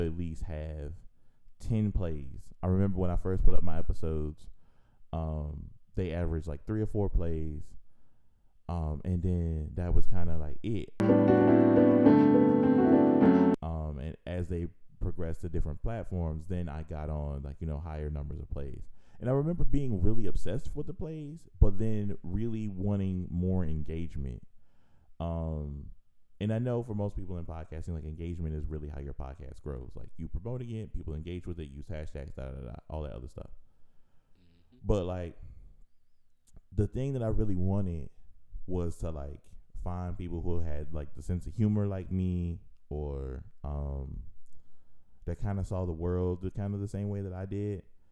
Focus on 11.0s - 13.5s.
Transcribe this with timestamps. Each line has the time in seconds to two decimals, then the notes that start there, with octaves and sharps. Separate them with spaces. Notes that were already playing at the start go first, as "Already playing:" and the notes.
Already playing: A2 G3
11.09 B3 D4
11.28 D4 F#4
11.41 D4
11.47 C4 E4
11.76 B3 D4
12.05 G2 D3 A3 C4
12.34 B3
12.63 C4
12.78 F#4
12.85 E4
12.92 B3 D4
13.21 F#2 F#3 A3 C4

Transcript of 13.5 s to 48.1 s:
Um, and as they progressed to different platforms, then I got on like, you know, higher numbers of plays. And I remember being really obsessed with the plays, but then really wanting more engagement. Um, and I know for most people in podcasting, like engagement is really how your podcast grows. Like you promoting it, people engage with it, use hashtags, da da da, all that other stuff. But like the thing that I really wanted was to like find people who had like the sense of humor like me or um that kind of saw the world the kind of the same way that I did.